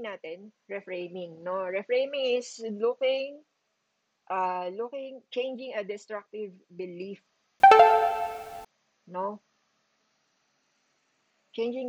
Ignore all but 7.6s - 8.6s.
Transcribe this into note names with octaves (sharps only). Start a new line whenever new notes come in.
G5
A4
F5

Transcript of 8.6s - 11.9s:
No, changing